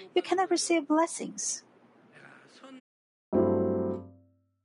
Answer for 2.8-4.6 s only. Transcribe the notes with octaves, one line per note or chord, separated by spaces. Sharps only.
G2 F#3 A3 C4 E4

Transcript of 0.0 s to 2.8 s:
you cannot receive blessings.